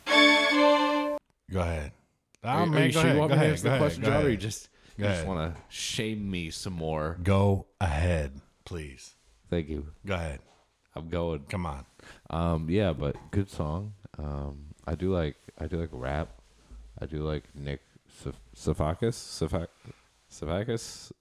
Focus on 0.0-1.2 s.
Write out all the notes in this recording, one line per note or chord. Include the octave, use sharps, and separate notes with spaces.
A3 D4 C#6 G#6 A6 C#7
D4 C5 D5